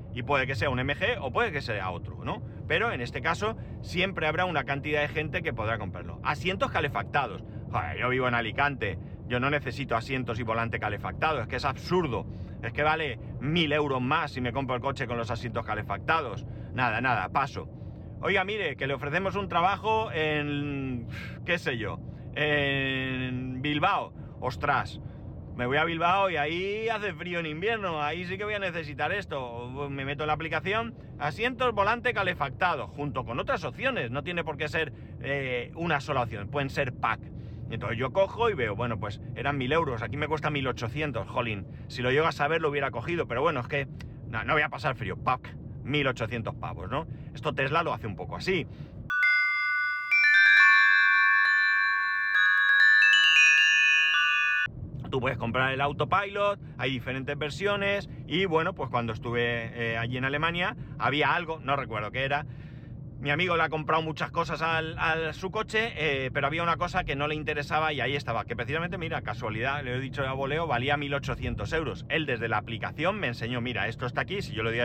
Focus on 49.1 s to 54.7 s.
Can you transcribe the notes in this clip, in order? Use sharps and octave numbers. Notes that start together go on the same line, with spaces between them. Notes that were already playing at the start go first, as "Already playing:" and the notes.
Already playing: D6 F#6
C7
D7
A6
G6
G#6
C#6 F#6 A6
A6
D#6 F#6 G#6
G#6
G#6
G#6
A6
E7
F#7
F7
D#7
E7
F7
D6 F#6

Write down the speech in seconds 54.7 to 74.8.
Tú puedes comprar el autopilot, hay diferentes versiones y bueno, pues cuando estuve eh, allí en Alemania había algo, no recuerdo qué era, mi amigo le ha comprado muchas cosas a su coche, eh, pero había una cosa que no le interesaba y ahí estaba, que precisamente, mira, casualidad, le he dicho a voleo, valía 1.800 euros. Él desde la aplicación me enseñó, mira, esto está aquí, si yo le doy a